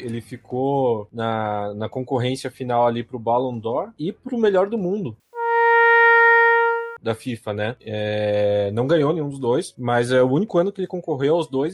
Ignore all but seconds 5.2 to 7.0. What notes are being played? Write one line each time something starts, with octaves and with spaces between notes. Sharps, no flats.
A#4